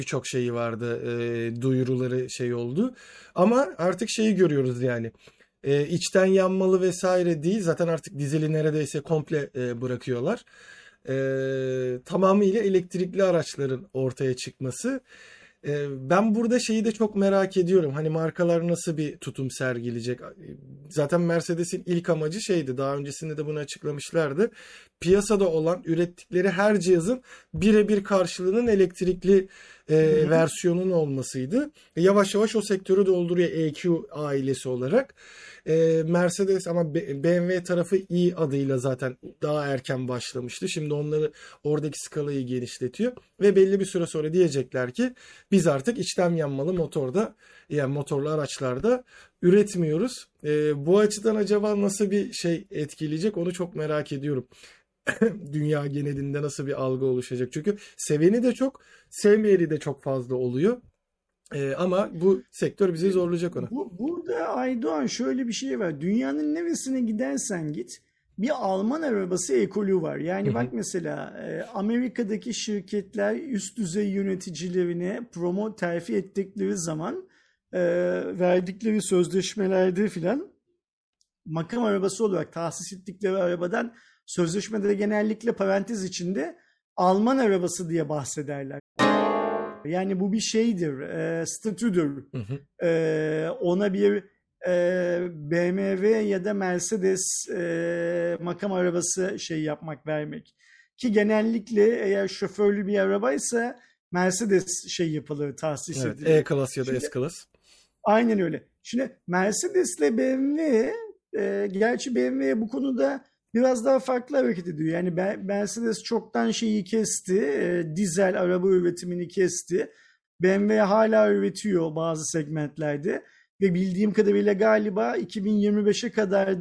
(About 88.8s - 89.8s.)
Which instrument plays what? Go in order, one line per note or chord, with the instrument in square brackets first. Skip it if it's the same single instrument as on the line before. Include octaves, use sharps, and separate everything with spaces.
[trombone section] G#1 A3 [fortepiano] G#3 C4 D4 [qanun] G#4 C#5 D#5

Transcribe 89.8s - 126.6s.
Yani bu bir şeydir, e, statüdür. Hı hı. E, ona bir e, BMW ya da Mercedes e, makam arabası şey yapmak, vermek. Ki genellikle eğer şoförlü bir arabaysa Mercedes şey yapılır, tahsis evet, edilir. E-Class ya da S-Class. Aynen öyle. Şimdi Mercedes ile BMW e, gerçi BMW bu konuda biraz daha farklı hareket ediyor. Yani Mercedes çoktan şeyi kesti. E, dizel araba üretimini kesti. BMW hala üretiyor bazı segmentlerde ve bildiğim kadarıyla galiba 2025'e kadar